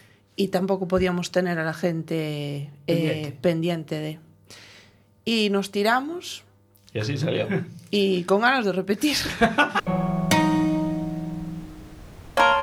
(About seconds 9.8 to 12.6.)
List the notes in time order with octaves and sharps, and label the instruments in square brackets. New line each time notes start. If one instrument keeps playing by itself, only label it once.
[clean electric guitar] E3 F#3 C#5
[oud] D#4
[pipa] A#3 A#4 [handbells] C#5 A5 C6